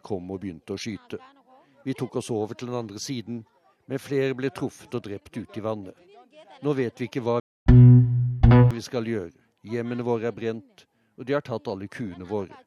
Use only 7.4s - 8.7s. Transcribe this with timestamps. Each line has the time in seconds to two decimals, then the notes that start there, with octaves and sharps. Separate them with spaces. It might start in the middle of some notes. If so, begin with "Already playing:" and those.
7.68 B2
8.43 A#2
8.51 B2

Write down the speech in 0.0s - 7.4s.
kom og begynte å skyte. Vi tok oss over til den andre siden, men flere ble truffet og drept ute i vannet. Nå vet vi ikke hva